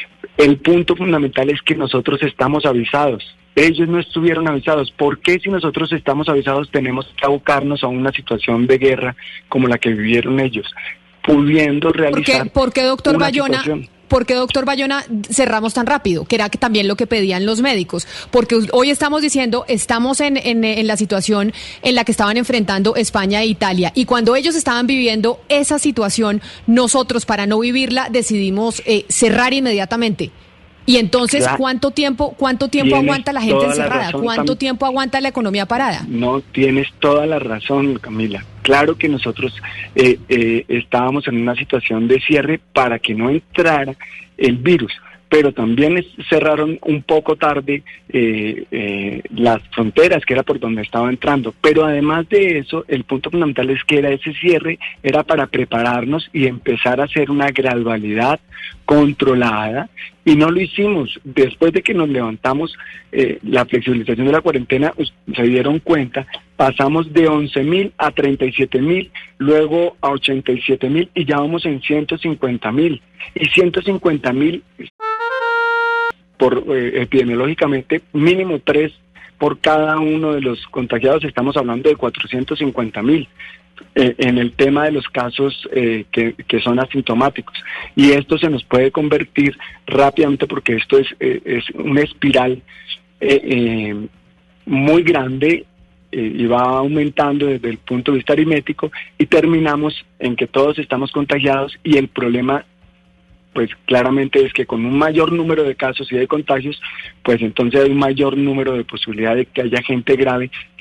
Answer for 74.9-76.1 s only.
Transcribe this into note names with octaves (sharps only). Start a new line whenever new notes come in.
A4
A#4
C5
A#4